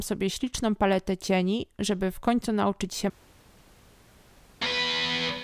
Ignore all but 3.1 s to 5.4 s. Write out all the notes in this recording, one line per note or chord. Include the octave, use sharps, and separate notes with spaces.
E2 B4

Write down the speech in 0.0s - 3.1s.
sobie śliczną paletę cieni, żeby w końcu nauczyć się